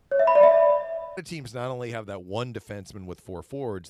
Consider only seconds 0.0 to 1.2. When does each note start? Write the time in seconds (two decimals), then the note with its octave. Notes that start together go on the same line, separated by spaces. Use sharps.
0.11 C#5
0.19 E5
0.27 B5
0.35 D5
0.43 E5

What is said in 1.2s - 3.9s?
of teams not only have that one defenseman with four forwards,